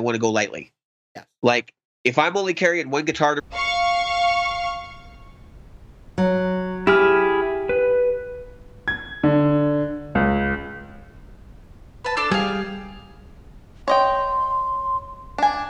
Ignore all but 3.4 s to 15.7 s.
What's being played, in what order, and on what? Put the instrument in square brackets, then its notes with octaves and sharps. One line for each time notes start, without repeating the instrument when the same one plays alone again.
[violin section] F5 C#6
[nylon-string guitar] F#3
[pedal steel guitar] E4 G#4 F6 [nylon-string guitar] G4
[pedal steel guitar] B4
[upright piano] G#6
D3
C#2
[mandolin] B4 A5
D4 A4 D5
[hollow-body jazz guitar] G3 [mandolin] G#4 F5
[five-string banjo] C#5 D#5 G5 [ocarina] C6
[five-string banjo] D4 G#5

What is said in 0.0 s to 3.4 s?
I want to go lightly. Yeah. Like if I'm only carrying one guitar to